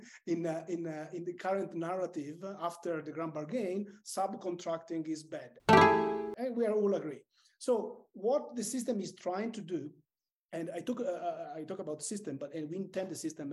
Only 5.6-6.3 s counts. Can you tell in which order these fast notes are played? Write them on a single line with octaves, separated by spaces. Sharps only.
A3 G4 E4 G#4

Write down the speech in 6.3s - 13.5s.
And we are all agree. So what the system is trying to do and I talk, uh, uh I talk about system, but and we intend the system